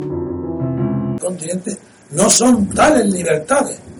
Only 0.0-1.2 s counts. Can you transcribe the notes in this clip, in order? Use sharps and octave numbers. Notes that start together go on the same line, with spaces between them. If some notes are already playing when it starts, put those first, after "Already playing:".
Already playing: D3 D#3 F#3
F2
F2
E3
C3
C#2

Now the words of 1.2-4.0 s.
continente no son tales libertades,